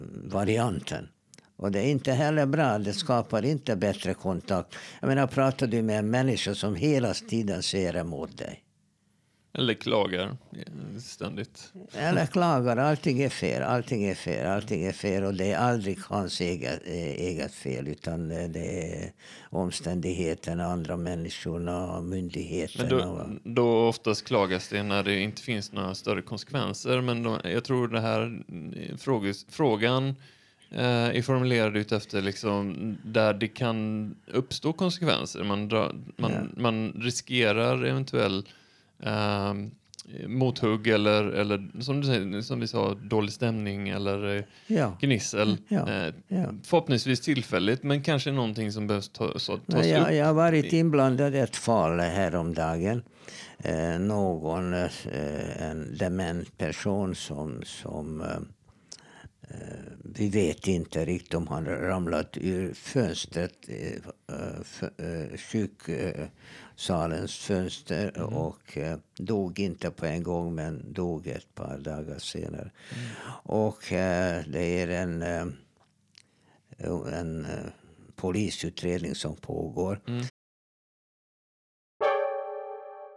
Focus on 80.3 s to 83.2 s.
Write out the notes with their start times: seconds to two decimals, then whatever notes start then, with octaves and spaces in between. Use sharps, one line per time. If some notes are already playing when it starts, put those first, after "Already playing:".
82.01 G#4 A4 C#5 D5 G5